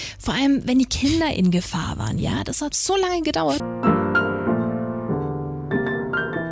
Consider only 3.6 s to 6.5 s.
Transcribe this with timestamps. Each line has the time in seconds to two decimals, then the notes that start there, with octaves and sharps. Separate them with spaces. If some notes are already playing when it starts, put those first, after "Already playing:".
Already playing: A#2 F3 A#3
3.83 G2 F3 A#3 E6
4.15 F6
4.46 A#2 F3 A3
5.09 E2 D3 G3
5.71 C3 G3 A#3 A6
5.86 A6
6.13 F6
6.17 G6
6.33 E3 A6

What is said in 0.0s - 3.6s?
Vor allem, wenn die Kinder in Gefahr waren, ja. Das hat so lange gedauert.